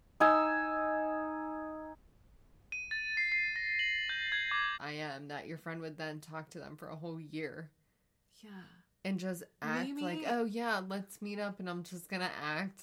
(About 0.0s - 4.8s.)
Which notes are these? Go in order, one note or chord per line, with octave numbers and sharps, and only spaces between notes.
D#4 G#5 E6
D#7
A6
C7
C7
A#6
F#7
G6
G#6
D6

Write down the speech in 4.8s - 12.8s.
IM that your friend would then talk to them for a whole year Yeah. and just act Maybe- like oh yeah let's meet up and I'm just gonna act